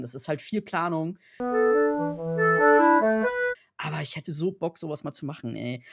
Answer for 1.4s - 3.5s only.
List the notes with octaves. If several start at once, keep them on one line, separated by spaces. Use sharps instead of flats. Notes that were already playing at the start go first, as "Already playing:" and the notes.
Already playing: B3
A4
D4
E3
E3
A4
D4
E4
A3
B4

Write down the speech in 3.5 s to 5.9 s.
Aber ich hätte so Bock, sowas mal zu machen, ey.